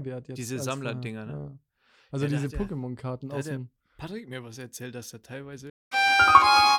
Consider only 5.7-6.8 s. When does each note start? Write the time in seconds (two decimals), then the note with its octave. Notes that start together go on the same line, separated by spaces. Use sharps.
5.93 G5
6.19 F6
6.28 D#6
6.35 C#6
6.42 G#5 C6
6.56 D#6